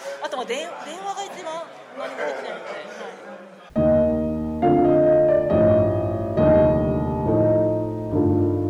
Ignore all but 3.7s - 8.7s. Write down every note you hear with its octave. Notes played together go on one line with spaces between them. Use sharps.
D#2 D#3 A#3 D#5
F2 D3 A3 D4 F4 F5
D#5
D#5
D5
A1 G2 F3 D#5
F1 D#2 D3 G3 D4 D#5
A2 F3 A3 D#4
G2 D#3 A3 D4 F4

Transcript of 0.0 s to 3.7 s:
あとは電電話が一番何もできないので、は